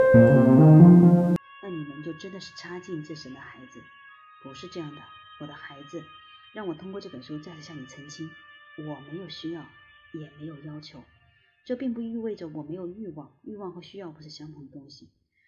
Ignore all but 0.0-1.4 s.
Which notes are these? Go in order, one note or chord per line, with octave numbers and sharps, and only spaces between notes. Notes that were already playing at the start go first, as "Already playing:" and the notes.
Already playing: C5
A#2
C#3
C3
D#3
F3
F3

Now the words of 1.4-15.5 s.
那你们就真的是差劲至神的孩子。不是这样的，我的孩子，让我通过这本书再次向你澄清：我没有需要，也没有要求。这并不意味着我没有欲望，欲望和需要不是相同的东西。